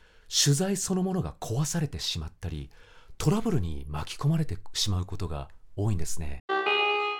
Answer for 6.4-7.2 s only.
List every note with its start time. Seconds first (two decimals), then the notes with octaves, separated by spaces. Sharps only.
6.49 G4
6.66 G#4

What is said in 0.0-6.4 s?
取材そのものが壊されてしまったり、トラブルに巻き込まれてしまうことが多いんですね。